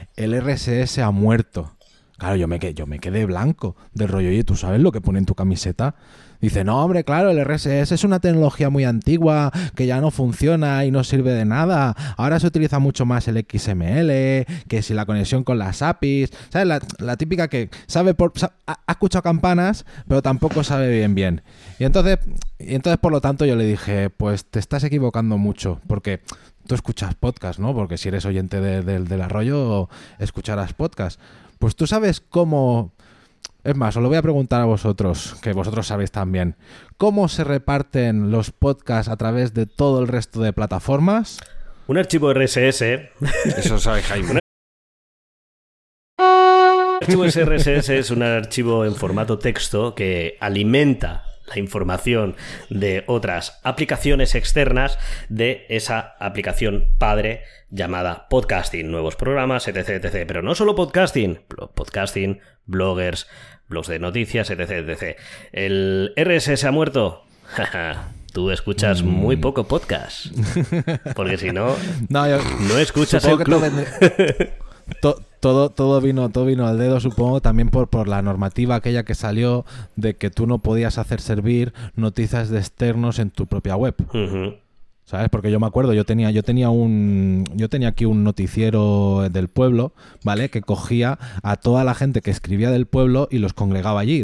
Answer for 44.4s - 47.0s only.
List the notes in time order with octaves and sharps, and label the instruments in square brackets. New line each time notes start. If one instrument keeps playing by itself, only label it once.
[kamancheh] F#4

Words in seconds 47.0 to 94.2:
archivo RSS es un archivo en formato texto que alimenta la información de otras aplicaciones externas de esa aplicación padre llamada podcasting, nuevos programas, etc, etc. Pero no solo podcasting, podcasting, bloggers, blogs de noticias, etc, etc. ¿El RSS ha muerto? Tú escuchas muy poco podcast. Porque si no, No, yo- no escuchas el que todo club. vendría- to- todo, todo vino, todo vino al dedo, supongo, también por, por la normativa aquella que salió de que tú no podías hacer servir noticias de externos en tu propia web. ¿Sabes? Porque yo me acuerdo, yo tenía, yo tenía un, yo tenía aquí un noticiero del pueblo, ¿vale? Que cogía a toda la gente que escribía del pueblo y los congregaba allí.